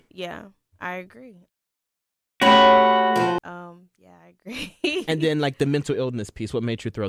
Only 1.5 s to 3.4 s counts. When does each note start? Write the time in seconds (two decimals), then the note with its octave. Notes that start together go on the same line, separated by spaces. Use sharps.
2.42 A3 C#4 F#4 G4 B5
3.16 F3 C5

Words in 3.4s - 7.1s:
Um, yeah, I agree. and then like the mental illness piece what made you throw